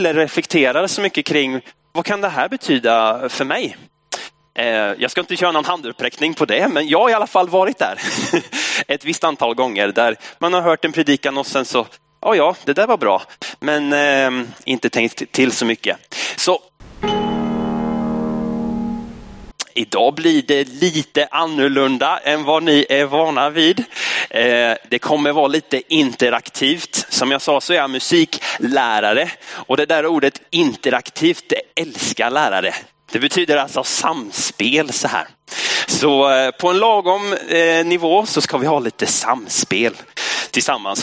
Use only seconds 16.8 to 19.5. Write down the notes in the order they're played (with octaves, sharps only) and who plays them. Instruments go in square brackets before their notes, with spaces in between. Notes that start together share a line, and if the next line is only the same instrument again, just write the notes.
[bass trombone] D#2 [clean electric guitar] G3 A#3 [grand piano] G#4 F#7